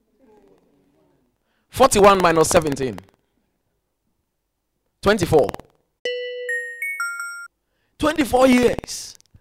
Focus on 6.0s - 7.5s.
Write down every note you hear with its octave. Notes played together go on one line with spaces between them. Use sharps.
B4
A#6
C#7
F6
F6